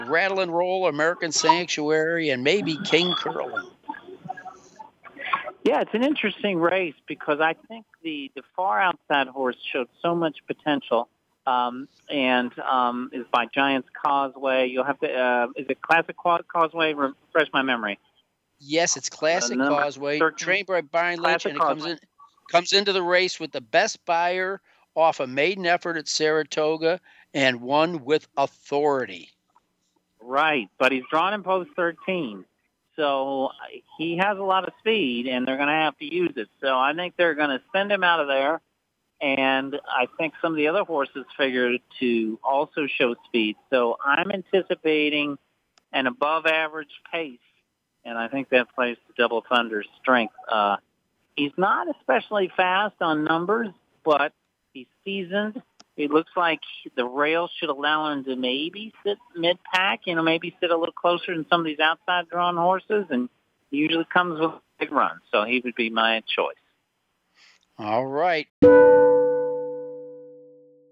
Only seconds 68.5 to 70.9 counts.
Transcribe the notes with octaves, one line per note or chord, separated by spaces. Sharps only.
D4 B4